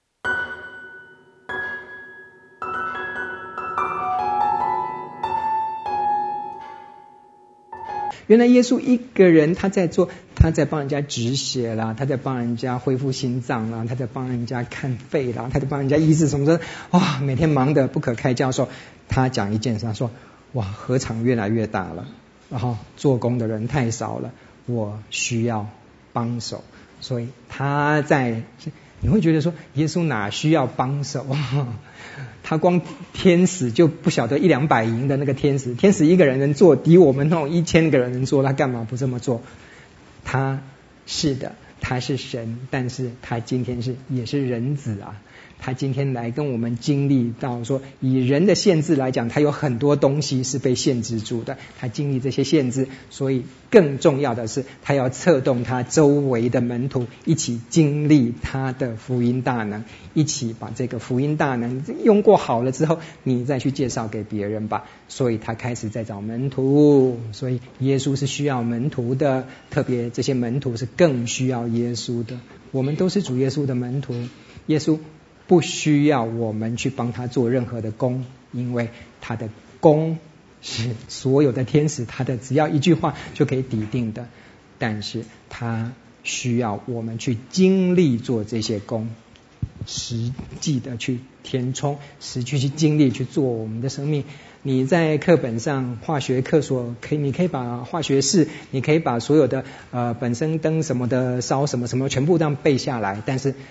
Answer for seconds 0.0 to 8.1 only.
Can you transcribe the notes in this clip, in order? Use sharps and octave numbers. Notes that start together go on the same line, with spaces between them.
F#6
G#6
E6
F#6
G#6
F#6
E6
D6
F#5
G#5
A5
B5
A5
G#5
A5
G#5